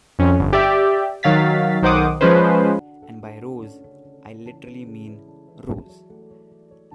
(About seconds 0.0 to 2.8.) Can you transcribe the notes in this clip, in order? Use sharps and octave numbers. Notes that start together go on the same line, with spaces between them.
F2 C#4
G1
G4 D5 E5
D#3 F#3 F5 A6 B6
B1 D#3 C5 F#5 D6 D#6
F3 G#3 C#4 B4 C5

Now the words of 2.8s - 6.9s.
एंड बाय रोज़ आई लिटरली मीन रोज़।